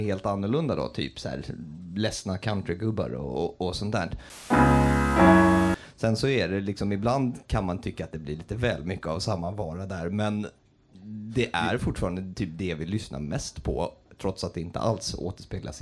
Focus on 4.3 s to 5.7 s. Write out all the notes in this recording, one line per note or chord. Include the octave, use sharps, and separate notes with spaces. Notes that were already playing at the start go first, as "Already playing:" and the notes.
C#2 C#3 G#3 B3
F#2 F#3 E4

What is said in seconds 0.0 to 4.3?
är helt annorlunda då, typ så här ledsna countrygubbar och, och, och sånt där.